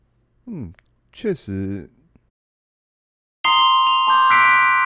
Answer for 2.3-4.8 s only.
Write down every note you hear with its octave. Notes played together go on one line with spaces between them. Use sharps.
A#5 C6 D#6 C7 F7 G7
C6
F7
A5 C6 D6 G6
D6 E6 F#6 B6 C7 D7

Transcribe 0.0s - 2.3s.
嗯，确实